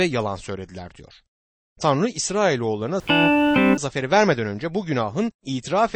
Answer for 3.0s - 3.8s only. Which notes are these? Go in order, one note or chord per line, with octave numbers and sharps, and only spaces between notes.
E3 D4
G3 C4